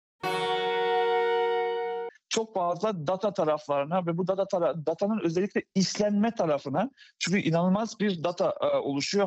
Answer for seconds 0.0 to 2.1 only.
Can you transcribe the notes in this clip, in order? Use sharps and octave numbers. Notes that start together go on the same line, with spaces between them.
F#3 F#4 A#4 F#5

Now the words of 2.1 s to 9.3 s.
çok fazla data taraflarına ve bu data tara- datanın özellikle işlenme tarafına çünkü inanılmaz bir data e, oluşuyor.